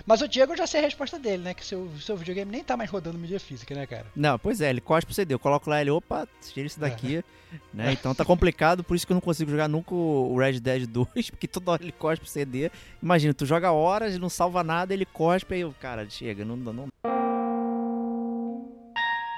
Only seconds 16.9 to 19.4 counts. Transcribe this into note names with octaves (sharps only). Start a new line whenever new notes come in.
A#3 C4
A#5 G#6 A#6